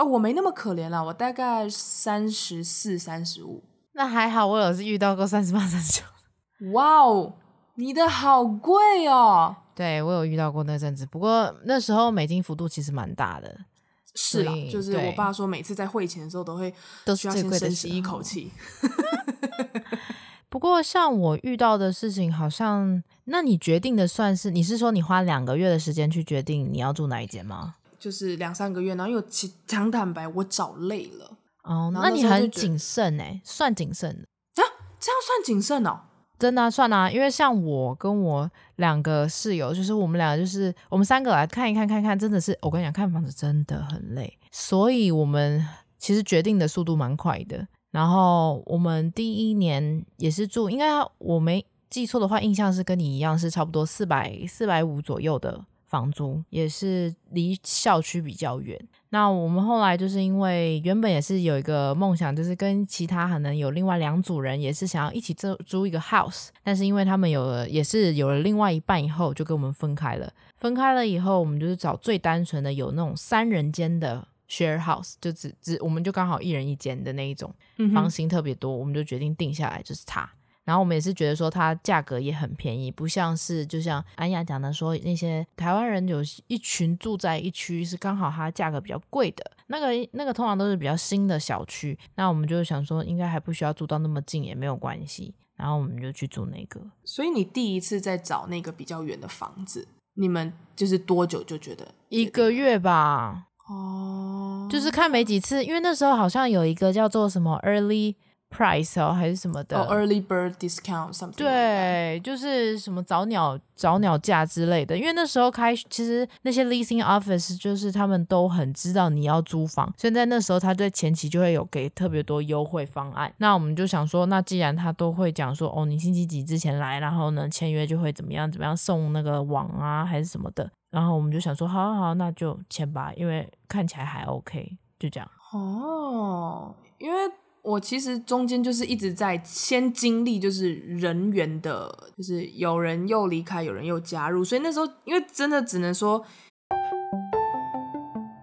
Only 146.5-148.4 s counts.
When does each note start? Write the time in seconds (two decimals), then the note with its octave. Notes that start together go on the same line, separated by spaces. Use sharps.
146.71 F#4 G5
146.92 F#4
147.13 G3
147.33 A4 A5
147.54 C4
147.74 C4
147.94 D4
148.15 A3